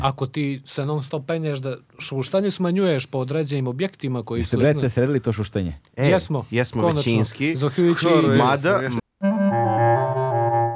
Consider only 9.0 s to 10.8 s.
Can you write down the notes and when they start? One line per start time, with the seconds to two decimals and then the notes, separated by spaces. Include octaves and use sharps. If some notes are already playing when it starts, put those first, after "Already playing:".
9.23 G3
9.31 A3
9.37 G3
9.51 A#2
9.65 A2
9.78 A#2
9.96 C3
10.15 C3
10.32 A#2
10.50 A#2